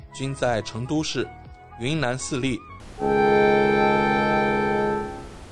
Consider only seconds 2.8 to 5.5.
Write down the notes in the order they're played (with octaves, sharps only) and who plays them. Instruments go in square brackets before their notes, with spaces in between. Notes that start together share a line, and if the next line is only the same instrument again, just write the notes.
[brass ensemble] C#2 D#3 G#4 A4 G5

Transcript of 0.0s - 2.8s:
均在成都市，云南四例，